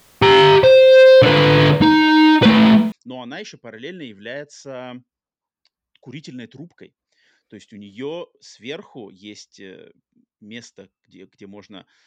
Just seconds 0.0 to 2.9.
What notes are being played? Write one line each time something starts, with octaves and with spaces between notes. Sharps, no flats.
G4 A#5
C5
D3 B4
D#4
A3 B4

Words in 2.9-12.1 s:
Но она еще параллельно является курительной трубкой. То есть у нее сверху есть э, место, где, где можно